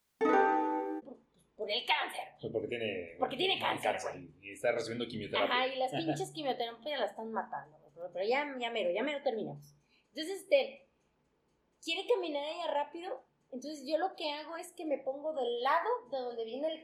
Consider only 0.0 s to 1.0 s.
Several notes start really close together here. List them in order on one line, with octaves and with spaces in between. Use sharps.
A4 D#4 B4 G4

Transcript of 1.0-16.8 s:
por, por el cáncer. Pues porque tiene. Porque tiene cáncer, Y está recibiendo quimioterapia. Ajá, y las pinches quimioterapias la están matando, pero ya, ya mero, ya mero terminamos. Entonces, este, quiere caminar ella rápido, entonces yo lo que hago es que me pongo del lado de donde viene el